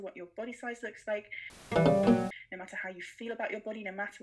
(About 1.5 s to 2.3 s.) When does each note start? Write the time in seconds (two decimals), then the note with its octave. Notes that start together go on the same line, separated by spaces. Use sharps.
1.72 A#3
1.76 E3 G3
1.86 C#3
2.03 E3
2.07 A#2 F#3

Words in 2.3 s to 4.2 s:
no matter how you feel about your body, no matter